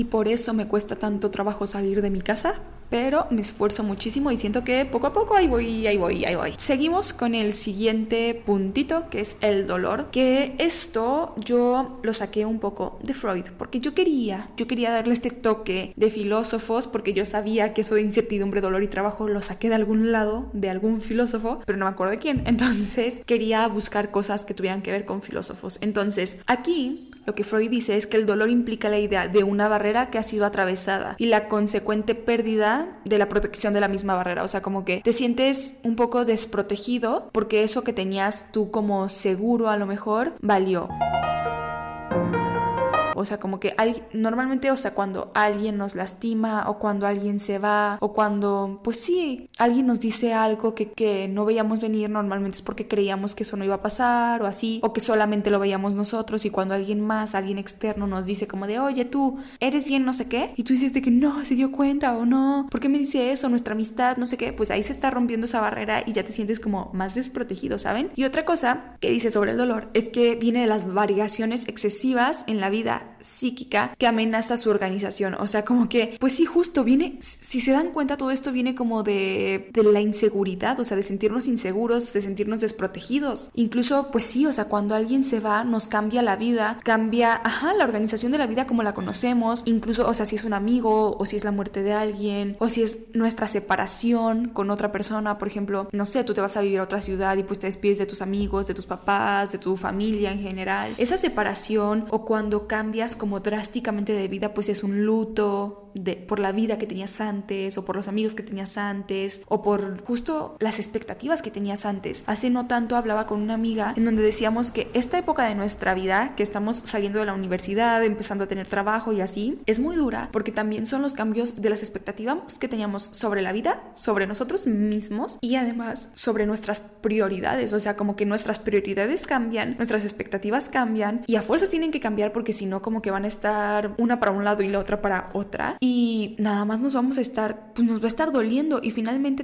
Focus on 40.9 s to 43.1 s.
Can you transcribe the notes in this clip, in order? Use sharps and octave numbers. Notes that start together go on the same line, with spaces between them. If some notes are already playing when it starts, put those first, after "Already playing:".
Already playing: D#2 D#3 A#3 G#5
F5
F5
D#5
A#4
A#1 G#2 F3 C5
A#4
A#4
C5
D#5